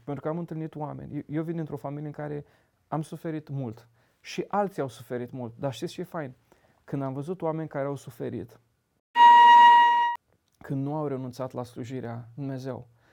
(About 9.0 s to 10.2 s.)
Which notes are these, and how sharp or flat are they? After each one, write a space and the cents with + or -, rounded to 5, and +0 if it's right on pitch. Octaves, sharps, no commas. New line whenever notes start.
A#5 +35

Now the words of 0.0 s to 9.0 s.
Pentru că am întâlnit oameni. Eu vin dintr-o familie în care am suferit mult. Și alții au suferit mult. Dar știți ce e fain? Când am văzut oameni care au suferit,